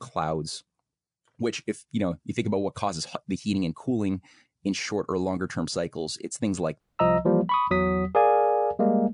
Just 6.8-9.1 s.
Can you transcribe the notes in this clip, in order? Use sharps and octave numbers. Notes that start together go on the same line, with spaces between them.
C2 F3 D#5 A#5 E6
E3 F3 G3 A#3
B5 C#6 D#6
G#1 E2 F#3 D#6 B6
G#4 A#4 D5 F5 G#5
G3 G#3 A#3